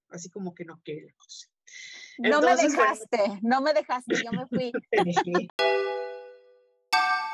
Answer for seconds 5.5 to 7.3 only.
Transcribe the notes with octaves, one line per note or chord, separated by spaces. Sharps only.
G4 B4 E5 G#5
F#5 A5 D6 G6